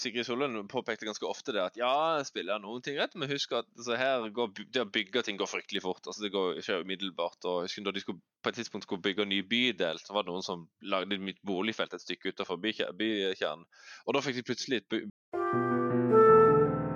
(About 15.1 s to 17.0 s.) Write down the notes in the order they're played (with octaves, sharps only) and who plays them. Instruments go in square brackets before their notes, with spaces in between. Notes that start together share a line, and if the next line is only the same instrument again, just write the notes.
[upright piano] F4 [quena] G4
[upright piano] B2
B3
B2
[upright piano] A3 [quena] A4
[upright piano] E2
D3
C4